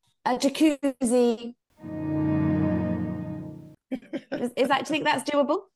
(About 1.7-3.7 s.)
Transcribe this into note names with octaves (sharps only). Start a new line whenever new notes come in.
F#2 A#2 D3 F3 G#3 D#4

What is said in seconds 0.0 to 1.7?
a jacuzzi.